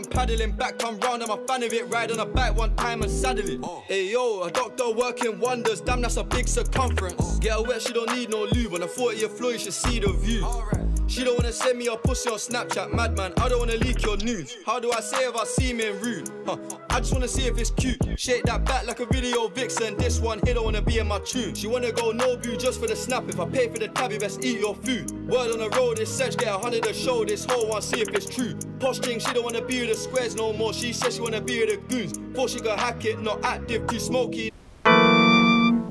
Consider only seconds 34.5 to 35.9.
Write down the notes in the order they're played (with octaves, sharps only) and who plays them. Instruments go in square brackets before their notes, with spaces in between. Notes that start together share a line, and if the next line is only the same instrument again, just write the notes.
[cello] E3 F#3 [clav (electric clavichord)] A3 B4 [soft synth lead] A#3 [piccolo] D6